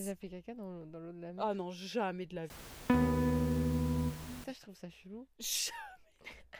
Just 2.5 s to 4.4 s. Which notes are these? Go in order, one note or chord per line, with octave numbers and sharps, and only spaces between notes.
D#2 B3